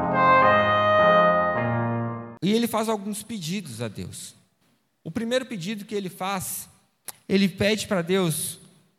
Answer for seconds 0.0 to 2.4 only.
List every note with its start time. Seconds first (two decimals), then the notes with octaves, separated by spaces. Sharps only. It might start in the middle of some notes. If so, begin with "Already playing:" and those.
Already playing: F2 C3 G#3 D#4
0.13 C5
0.42 G#2 G#3 F4 D#5
0.99 F2 F3 G#3
1.56 A#2 A#3 F4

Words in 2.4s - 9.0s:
E ele faz alguns pedidos a Deus. O primeiro pedido que ele faz, ele pede para Deus